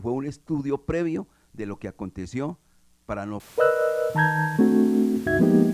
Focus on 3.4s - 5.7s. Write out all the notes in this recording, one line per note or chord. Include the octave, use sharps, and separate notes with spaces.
A#4 B4 D5 D#5 E6 F#6
D#3 A5 A#5 G6 G#6
A3 C4 D4 F#4
C#2 G2 D#4 F#4 E5 G#6
F3 G#3 A#3 B3 D#4 G4